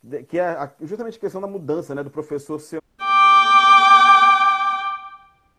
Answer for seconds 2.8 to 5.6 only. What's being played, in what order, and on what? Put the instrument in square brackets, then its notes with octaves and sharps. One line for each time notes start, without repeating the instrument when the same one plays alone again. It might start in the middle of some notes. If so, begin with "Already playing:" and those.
[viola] G5 D6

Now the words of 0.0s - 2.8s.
que é justamente a questão da mudança, né? Do professor ser